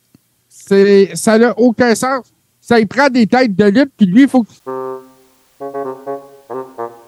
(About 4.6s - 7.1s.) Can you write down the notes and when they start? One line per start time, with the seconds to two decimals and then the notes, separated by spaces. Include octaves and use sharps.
4.67 C3
5.61 C#3
5.74 C#3
5.84 C3
6.07 C#3
6.50 A#2
6.54 C3
6.78 A#2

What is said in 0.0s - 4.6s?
C'est, ça n'a aucun sens. Ça il prend des têtes de lutte, puis lui, il faut,